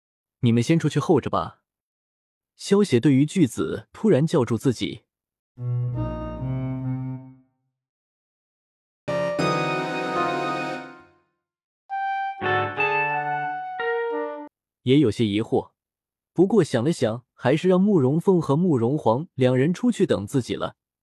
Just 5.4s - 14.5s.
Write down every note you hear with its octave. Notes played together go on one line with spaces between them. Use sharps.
B2
A#1 D#4
C3
C3
C#3 F3 D5 A#5
D3 E3 F#3 C4 D#4 F#5 D#6
F4
G5
G#2 D3 F#4 A4
D3 G#4 A5
F#5
A#4
D4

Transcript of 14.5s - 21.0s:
也有些疑惑，不过想了想，还是让慕容凤和慕容皇两人出去等自己了，